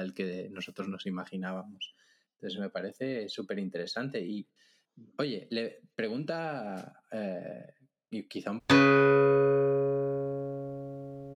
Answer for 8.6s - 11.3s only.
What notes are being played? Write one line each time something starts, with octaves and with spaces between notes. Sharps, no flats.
C#3 B4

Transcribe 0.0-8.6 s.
el que nosotros nos imaginábamos. Entonces me parece súper interesante. Y, oye, le pregunta, eh, y quizá un